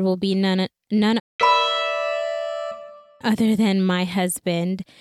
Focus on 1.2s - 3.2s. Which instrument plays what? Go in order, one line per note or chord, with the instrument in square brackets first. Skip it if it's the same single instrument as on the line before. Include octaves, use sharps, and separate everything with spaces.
[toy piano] A#4 B5 [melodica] D5 [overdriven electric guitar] E5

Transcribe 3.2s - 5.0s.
other than my husband.